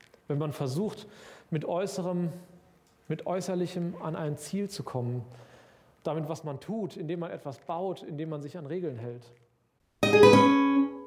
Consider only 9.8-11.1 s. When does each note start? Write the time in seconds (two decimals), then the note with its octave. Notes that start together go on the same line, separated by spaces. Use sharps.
10.03 D#5
10.13 G#4
10.23 B4
10.33 C#4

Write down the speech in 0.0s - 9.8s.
wenn man versucht, mit äußerem mit Äußerlichem an ein Ziel zu kommen, damit, was man tut, indem man etwas baut, indem man sich an Regeln hält.